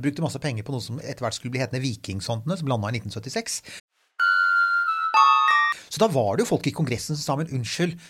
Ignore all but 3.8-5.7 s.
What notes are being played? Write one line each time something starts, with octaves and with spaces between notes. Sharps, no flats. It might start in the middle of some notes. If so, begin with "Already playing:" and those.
F6 F#6
E6
A5 C#6 D#6
D6 A#6